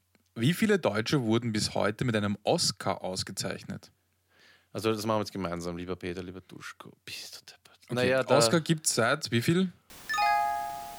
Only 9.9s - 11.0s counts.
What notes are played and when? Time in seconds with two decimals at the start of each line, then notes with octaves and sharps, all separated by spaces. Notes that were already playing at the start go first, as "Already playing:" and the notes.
10.09 A6
10.14 D#6
10.18 G#5
10.22 F5
10.26 G#6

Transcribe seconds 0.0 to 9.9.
wie viele Deutsche wurden bis heute mit einem Oscar ausgezeichnet? Also das machen wir jetzt gemeinsam, lieber Peter, lieber Duschko. Bist du deppert. Okay, Naja, Oscar gibt es seit wie viel